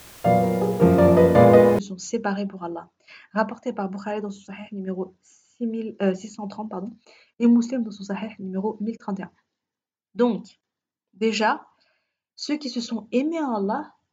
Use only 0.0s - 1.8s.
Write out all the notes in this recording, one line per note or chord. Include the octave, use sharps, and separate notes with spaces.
A#2 F#3 B3 D5 F5
A#4
G#4
F#2 F3 A#3 A#4
A#4 D5
B4 D#5
A#2 G#3 B3 D5 F5
B4 D#5